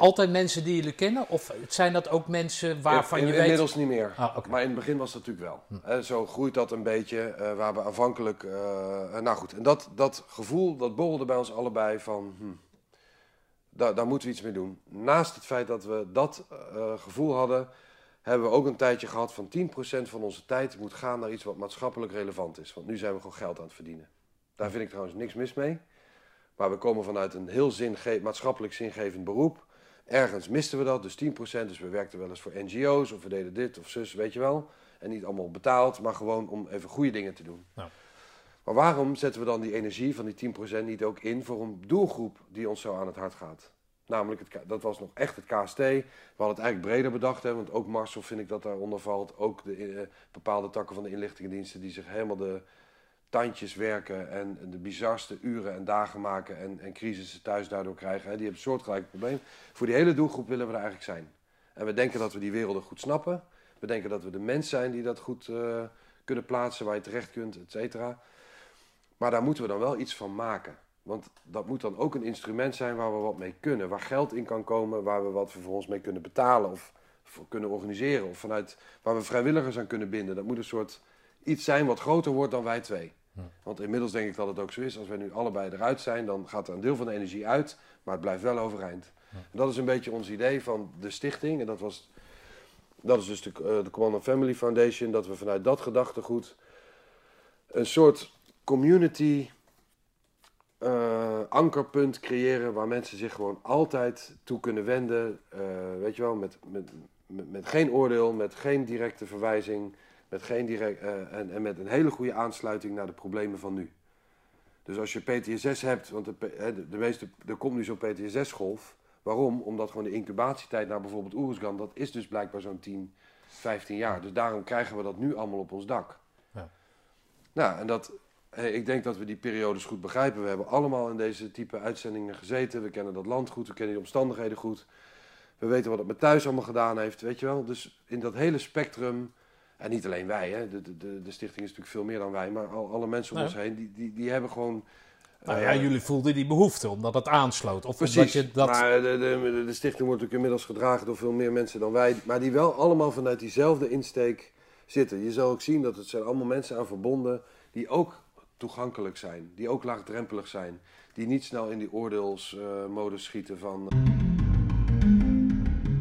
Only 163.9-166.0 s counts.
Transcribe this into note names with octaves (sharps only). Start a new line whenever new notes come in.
C3
A3
F3
G1
A#2
A1
A#2
G#3
C4
D1
D2
C#3